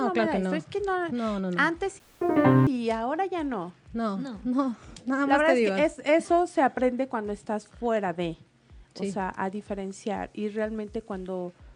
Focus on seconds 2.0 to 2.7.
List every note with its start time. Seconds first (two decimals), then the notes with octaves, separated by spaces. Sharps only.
2.21 F4
2.29 D#4
2.36 D4
2.44 C3 C4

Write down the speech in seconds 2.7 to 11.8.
y ahora ya no. No, No. no, nada La más verdad te digo. es que es- eso se aprende cuando estás fuera de, o Sí. sea, a diferenciar. Y realmente cuando,